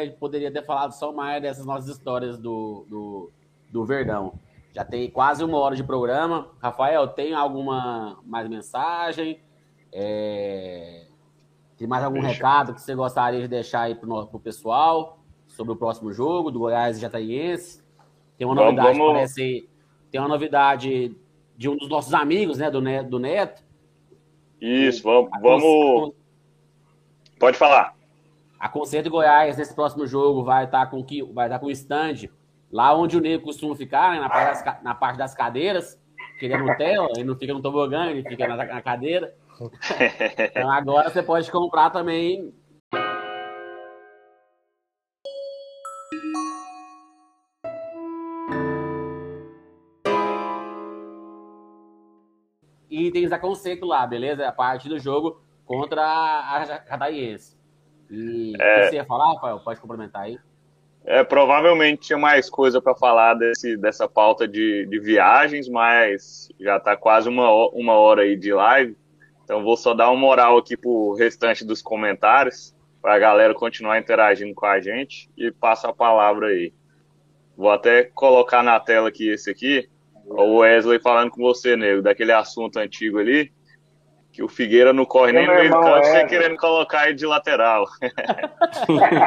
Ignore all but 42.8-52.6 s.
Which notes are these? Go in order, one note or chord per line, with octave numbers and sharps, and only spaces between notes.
F4 G#4 C5 D#5 F#5
C#5
E6
D#4
F#5 C#6
E5
E4
F2 D3 A6
G#3 E4 F4 G#4 C5 D5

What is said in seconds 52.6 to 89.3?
itens a conceito lá, beleza? A parte do jogo contra a Cataiense. E é... o que você ia falar, Rafael? Pode complementar aí. É, provavelmente tinha mais coisa para falar desse, dessa pauta de, de viagens, mas já está quase uma, uma hora aí de live. Então vou só dar uma moral aqui pro restante dos comentários, para a galera continuar interagindo com a gente e passa a palavra aí. Vou até colocar na tela aqui esse aqui. O Wesley falando com você, nego, daquele assunto antigo ali, que o Figueira não corre nem no meio do campo, você querendo colocar ele de lateral.